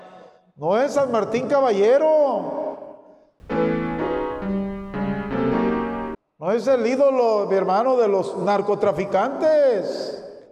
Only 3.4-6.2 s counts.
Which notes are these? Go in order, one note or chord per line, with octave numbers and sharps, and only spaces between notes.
E3 A3 B3 C#4 A4 B4
C#4 D#4 F4 F#4 G#4 B4
G3
C#3 G3 G#3 C#4
C3 F#3 A#3 C4 C#4 A4
F#3 A#3 C#4 D#4 F#4 G4